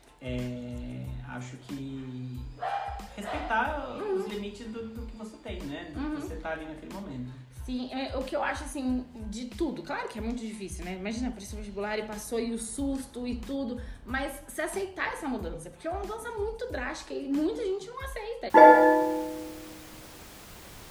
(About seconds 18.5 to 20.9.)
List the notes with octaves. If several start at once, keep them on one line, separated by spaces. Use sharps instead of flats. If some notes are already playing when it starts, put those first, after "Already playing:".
D#4 F4 B4 D#5 G#5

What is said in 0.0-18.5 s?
É, acho que respeitar os limites do, do que você tem, né? Do que você tá ali naquele momento. Sim, é, o que eu acho assim, de tudo, claro que é muito difícil, né? Imagina, apareceu vestibular e passou e o susto e tudo, mas se aceitar essa mudança, porque é uma mudança muito drástica e muita gente não aceita.